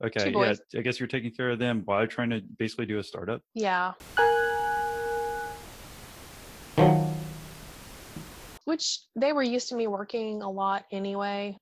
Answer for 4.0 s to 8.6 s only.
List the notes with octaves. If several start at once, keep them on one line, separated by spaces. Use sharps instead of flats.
A#4 G#5 F#6
D#3 F3 F#3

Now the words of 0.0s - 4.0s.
Okay. Two yeah. I guess you're taking care of them while trying to basically do a startup. Yeah.